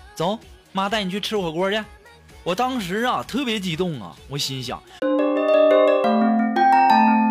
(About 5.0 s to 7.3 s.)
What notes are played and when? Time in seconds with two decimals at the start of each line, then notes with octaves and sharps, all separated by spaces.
5.02 D4 C5
5.19 G4 D5
5.36 G4 D#5
5.48 D#5
5.54 D4 D5
5.71 G4 C5
5.88 G4 D5
6.04 A3 F5
6.21 C4
6.39 C4
6.56 F4 G5
6.73 C4 A#5
6.90 A3 A5
7.08 C4